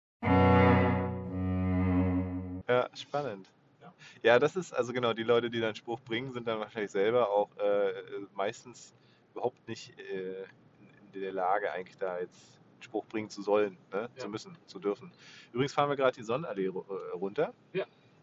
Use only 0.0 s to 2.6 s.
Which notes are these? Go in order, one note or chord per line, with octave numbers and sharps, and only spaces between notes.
F#2 B2
F#2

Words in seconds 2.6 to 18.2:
Ja, spannend. Ja. Ja, das ist, also genau, die Leute, die dann Spruch bringen, sind dann wahrscheinlich selber auch äh, meistens überhaupt nicht äh, in, der Lage, eigentlich da jetzt einen Spruch bringen zu sollen, ne? Ja. zu müssen, zu dürfen. Übrigens fahren wir gerade die Sonnenallee äh, runter. Ja.